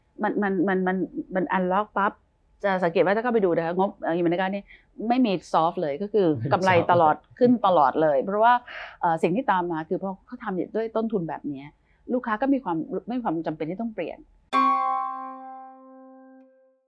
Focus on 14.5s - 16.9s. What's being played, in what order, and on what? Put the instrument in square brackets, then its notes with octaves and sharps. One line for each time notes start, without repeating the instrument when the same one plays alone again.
[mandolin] C4 C6 C#6